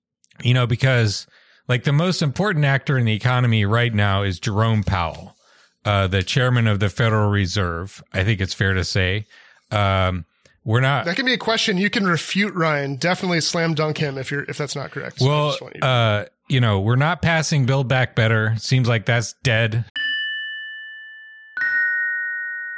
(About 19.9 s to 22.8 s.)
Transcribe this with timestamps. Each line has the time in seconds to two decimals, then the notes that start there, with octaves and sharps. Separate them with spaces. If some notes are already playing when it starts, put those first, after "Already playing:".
19.96 A6 F#7
21.57 F#6 A#6